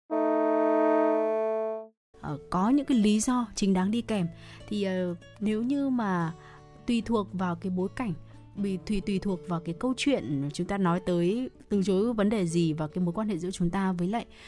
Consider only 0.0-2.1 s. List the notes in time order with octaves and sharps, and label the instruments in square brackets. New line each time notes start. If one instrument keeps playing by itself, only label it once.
[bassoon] A3 [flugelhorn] D#4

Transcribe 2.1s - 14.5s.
uh, có những cái lý do chính đáng đi kèm. Thì uh, nếu như mà tùy thuộc vào cái bối cảnh bị tùy tùy thuộc vào cái câu chuyện chúng ta nói tới từ chối vấn đề gì và cái mối quan hệ giữa chúng ta với lại